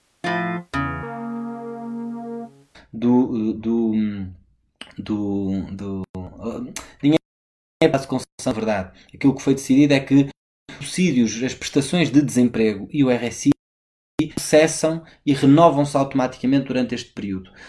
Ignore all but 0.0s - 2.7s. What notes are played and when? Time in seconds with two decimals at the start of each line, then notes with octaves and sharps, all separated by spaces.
0.24 A2 F3 F4
0.74 E2 C#3
1.03 A#3